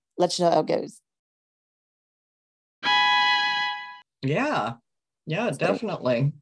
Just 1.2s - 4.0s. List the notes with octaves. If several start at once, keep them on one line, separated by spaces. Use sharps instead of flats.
G#5 B5